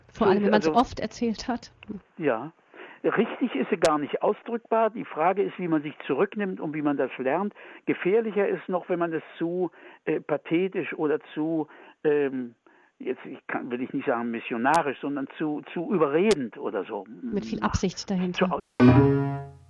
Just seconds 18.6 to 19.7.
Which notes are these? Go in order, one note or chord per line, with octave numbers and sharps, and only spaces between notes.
B2
F2
C#3